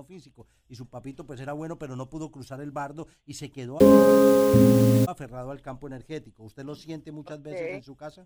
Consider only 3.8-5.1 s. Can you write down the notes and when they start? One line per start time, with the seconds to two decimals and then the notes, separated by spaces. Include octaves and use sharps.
3.81 G#3 C#4 G#4 C5
4.53 A#2 G#3 C4